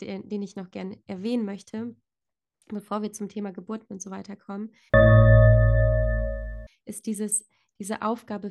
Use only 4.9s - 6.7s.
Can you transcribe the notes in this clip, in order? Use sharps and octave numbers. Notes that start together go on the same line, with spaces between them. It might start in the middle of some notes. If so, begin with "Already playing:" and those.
G#1 A2 C#5 D#5 A6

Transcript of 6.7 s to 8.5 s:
ist dieses, diese Aufgabe